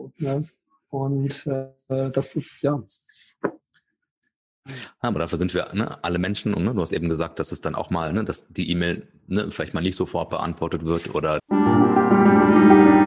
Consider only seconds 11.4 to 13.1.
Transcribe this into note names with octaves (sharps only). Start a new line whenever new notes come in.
G3 D4
A#2
D4
C4 G4
G4
G3 C4
G3
D4
G3
D#4
G3
G4
D4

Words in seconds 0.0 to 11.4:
Ne? Und äh, das ist ja aber dafür sind wir ne, alle Menschen und ne, du hast eben gesagt, dass es dann auch mal, ne, dass die E-Mail ne, vielleicht mal nicht sofort beantwortet wird oder